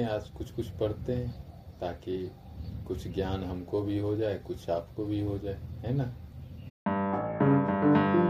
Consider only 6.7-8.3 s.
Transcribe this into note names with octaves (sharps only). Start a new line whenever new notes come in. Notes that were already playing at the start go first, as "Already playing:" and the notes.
G2
A1
G2 C#3
G2
D3
G2
F3